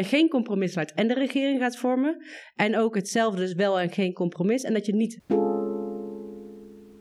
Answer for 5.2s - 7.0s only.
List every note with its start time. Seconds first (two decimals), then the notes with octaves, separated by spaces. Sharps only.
5.30 G#3 C4 C#4 F4 G#4 A4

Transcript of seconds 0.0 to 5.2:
geen compromis sluit en de regering gaat vormen. En ook hetzelfde, dus wel en geen compromis en dat je niet